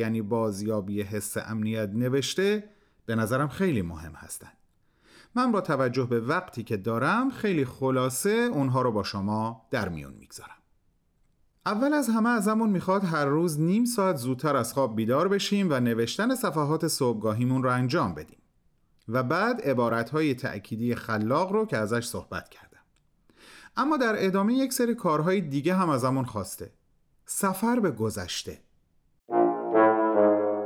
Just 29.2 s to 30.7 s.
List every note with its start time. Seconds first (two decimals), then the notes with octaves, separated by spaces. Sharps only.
29.30 A#1 A#2
29.72 A2
30.14 G#2